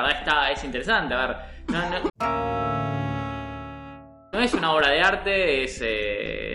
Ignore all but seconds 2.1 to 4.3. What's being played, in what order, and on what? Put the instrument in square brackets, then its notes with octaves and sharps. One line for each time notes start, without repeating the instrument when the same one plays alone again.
[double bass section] A1 D2 [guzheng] A#3 A#4 [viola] C#4 [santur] E5